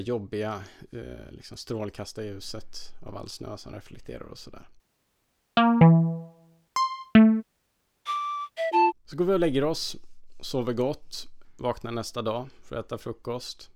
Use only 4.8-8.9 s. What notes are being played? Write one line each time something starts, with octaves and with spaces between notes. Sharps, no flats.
A#3
E3
C6
A3
D6
E5
F4 A5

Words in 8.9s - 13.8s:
Så går vi och lägger oss, sover gott, vaknar nästa dag för att äta frukost.